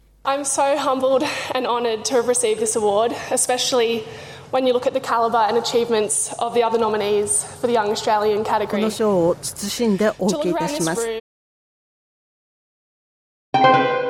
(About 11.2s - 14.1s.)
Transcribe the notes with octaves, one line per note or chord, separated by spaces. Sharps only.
G5
C5
B4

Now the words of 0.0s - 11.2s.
I'm so humbled and honored to have received this award, especially この賞を謹んでお受けいたします。